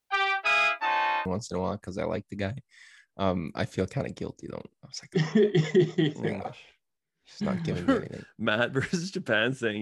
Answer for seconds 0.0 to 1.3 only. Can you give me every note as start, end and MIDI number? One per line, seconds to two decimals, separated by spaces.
0.12 0.35 67
0.12 0.35 79
0.44 0.71 64
0.44 0.71 68
0.44 0.71 76
0.44 0.71 77
0.44 0.71 87
0.82 1.20 61
0.82 1.20 63
0.82 1.20 66
0.82 1.20 72
0.82 1.20 81